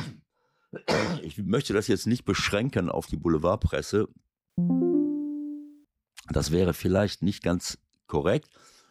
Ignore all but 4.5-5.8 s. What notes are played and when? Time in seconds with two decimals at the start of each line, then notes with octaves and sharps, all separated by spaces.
4.58 F3
4.69 C4
4.81 F4
4.93 D4
5.05 D4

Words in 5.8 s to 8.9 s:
Das wäre vielleicht nicht ganz korrekt.